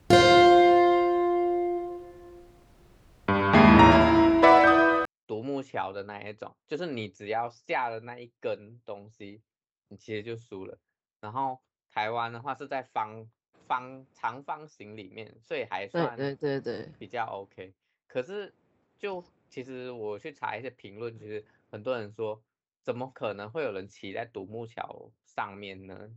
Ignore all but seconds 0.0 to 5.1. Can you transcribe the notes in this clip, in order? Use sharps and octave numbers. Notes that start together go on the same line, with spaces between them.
F4 C5
G2
D#2 G#3 E4 C7
A1 A#5
E4
E4 B4 D5 E5 F#5
D#6 G6